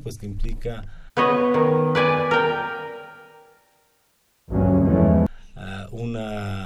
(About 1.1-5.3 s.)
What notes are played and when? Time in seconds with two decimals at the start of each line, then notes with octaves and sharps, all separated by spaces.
1.17 B3 B4 C#5 D#5
1.54 D#3
1.95 B4 D5 G#5
2.31 A#4 G5
4.49 A1 D2 G2 F#3 A#3 C#4
4.82 E2 E3 F3 G#3 A3 C#4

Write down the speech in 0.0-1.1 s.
Pues que implica